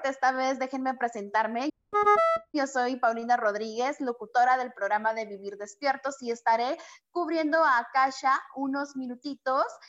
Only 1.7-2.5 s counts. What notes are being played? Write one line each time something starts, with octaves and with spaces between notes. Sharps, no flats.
G#4
G#4
E5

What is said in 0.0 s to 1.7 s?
Esta vez déjenme presentarme.